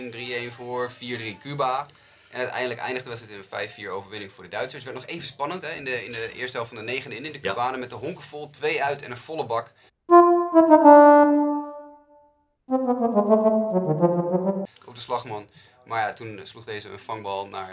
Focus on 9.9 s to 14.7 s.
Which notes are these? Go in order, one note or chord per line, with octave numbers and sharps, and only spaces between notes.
F4
E4
D#4
D4
C4
B3
A#3
G#3
A3
A3
F#3
D#3
F3
F3
F#3
G3